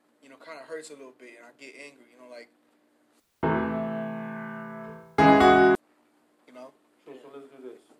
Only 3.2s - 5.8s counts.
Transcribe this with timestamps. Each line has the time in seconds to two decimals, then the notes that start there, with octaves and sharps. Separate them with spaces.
3.43 C3 E3 A3
5.18 C#3 E3 G#3 G#4
5.40 F#4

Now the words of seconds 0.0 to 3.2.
you know kind of hurts a little bit and i get angry you know like